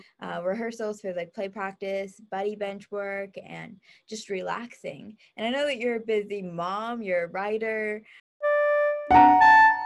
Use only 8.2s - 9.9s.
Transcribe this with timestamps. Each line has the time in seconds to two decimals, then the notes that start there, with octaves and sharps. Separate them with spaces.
8.43 D5
9.11 D4 F#5 A#5
9.41 A5